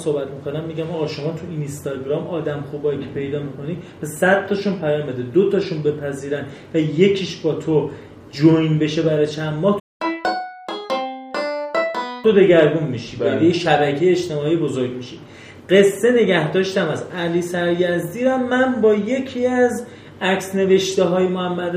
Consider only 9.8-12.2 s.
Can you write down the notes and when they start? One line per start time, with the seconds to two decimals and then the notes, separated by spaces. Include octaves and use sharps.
10.01 E4
10.25 F#5
10.68 G#4
10.90 C4
11.34 D4
11.75 E5
11.95 B3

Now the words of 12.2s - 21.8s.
تو دگرگون میشی. بله. یه شبکه اجتماعی بزرگ میشی. قصه نگه داشتم از علی سریزدی رو من با یکی از عکس نوشته های محمد